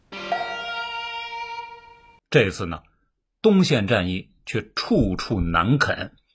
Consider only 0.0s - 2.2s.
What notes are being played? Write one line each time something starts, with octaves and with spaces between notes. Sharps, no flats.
G3 F4
A#4 F5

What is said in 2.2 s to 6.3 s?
这次呢，东线战役却处处难啃，